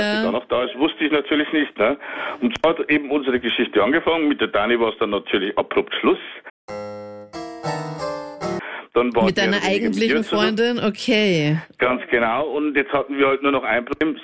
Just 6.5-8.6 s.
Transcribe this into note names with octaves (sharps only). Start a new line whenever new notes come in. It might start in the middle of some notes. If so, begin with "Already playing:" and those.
G#2
A#3 E4
D3 D#3 B3 E5 A5 A#5
D4 G#4 C5 D5
D#2 A#2 F#3 A3 D#5 B5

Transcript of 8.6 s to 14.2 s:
Dann war Mit deiner eigentlichen Freundin? Okay. Ganz genau. Und jetzt hatten wir halt nur noch ein Problem.